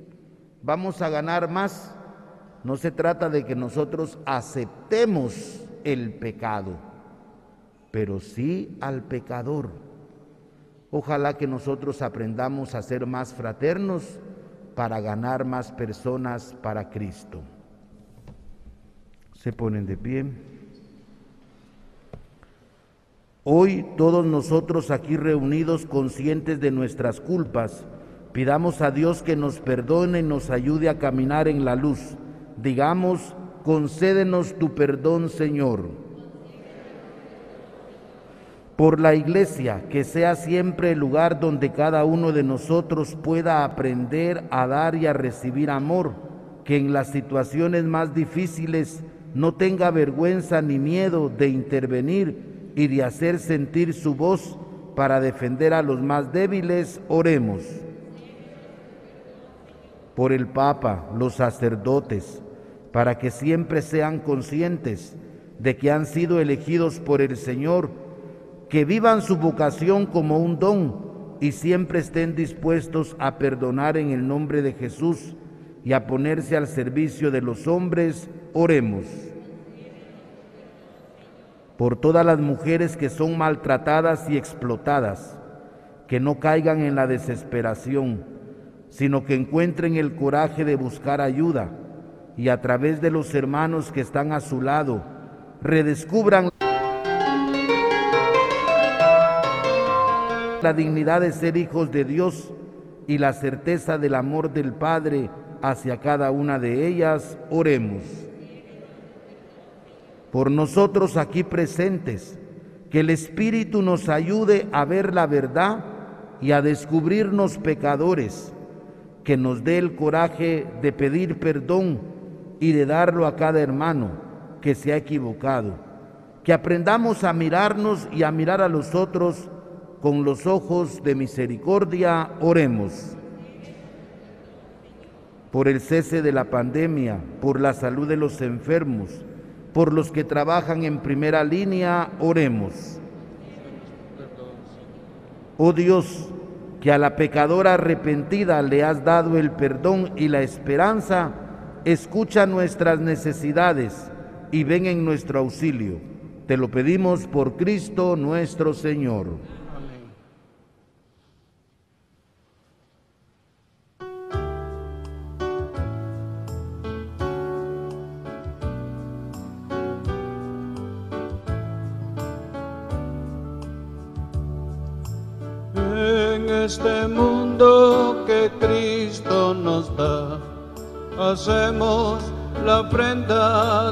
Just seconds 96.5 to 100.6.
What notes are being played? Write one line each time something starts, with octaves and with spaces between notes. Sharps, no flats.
C3 G4
C3
F3 G4
G#4
C#4
C#4
C#5
G3 A#4
C#4 G#4
C3 A#4
G2 C5
C#5
G2
E5
C4 C#5
E3 E5
E3
C3 C#5
A#3 C5
G#2
A#3
A#3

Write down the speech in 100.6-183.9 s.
la dignidad de ser hijos de Dios y la certeza del amor del Padre hacia cada una de ellas, oremos. Por nosotros aquí presentes, que el Espíritu nos ayude a ver la verdad y a descubrirnos pecadores, que nos dé el coraje de pedir perdón y de darlo a cada hermano que se ha equivocado que aprendamos a mirarnos y a mirar a los otros con los ojos de misericordia, oremos. Por el cese de la pandemia, por la salud de los enfermos, por los que trabajan en primera línea, oremos. Oh Dios, que a la pecadora arrepentida le has dado el perdón y la esperanza, escucha nuestras necesidades y ven en nuestro auxilio te lo pedimos por Cristo nuestro Señor. Este mundo que Cristo nos da, hacemos la prenda